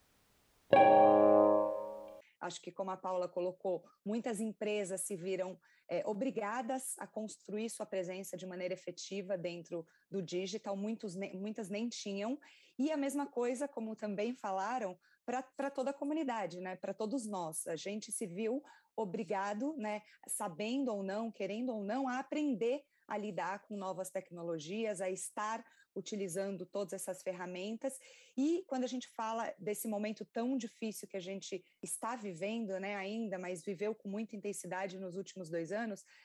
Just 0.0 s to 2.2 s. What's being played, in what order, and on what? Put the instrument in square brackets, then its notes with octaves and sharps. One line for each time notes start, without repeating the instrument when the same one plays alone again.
[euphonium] G#2 [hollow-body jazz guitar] C#5 G5